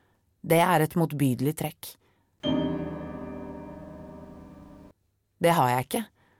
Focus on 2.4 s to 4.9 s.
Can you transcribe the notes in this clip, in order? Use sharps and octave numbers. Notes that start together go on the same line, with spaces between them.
D#1 E2 C3 D4 D#4 G7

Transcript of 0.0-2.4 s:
Det er et motbydelig trekk.